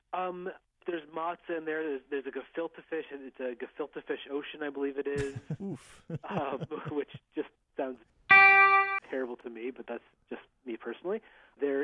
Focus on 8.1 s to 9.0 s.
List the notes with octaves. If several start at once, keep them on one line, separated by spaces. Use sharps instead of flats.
G4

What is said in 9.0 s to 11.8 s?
terrible to me, but that's just me personally. There